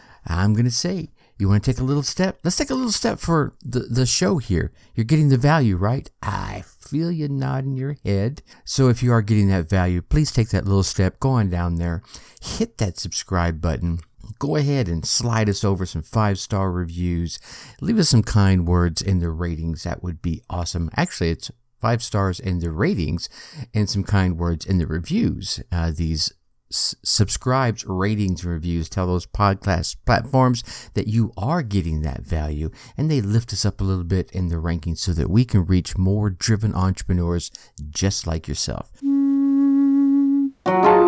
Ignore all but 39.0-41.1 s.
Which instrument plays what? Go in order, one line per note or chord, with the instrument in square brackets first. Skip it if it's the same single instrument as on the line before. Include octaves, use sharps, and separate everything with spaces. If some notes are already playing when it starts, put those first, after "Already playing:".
[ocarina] C#4
[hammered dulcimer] F#3 F#4
[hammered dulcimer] D#4 F4 A5 [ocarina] G#4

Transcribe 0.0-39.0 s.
I'm going to say, you want to take a little step? Let's take a little step for the, the show here. You're getting the value, right? I feel you nodding your head. So if you are getting that value, please take that little step. Go on down there, hit that subscribe button go ahead and slide us over some five star reviews. Leave us some kind words in the ratings. That would be awesome. Actually, it's five stars in the ratings and some kind words in the reviews. Uh, these s- subscribes, ratings, and reviews tell those podcast platforms that you are getting that value and they lift us up a little bit in the rankings so that we can reach more driven entrepreneurs just like yourself.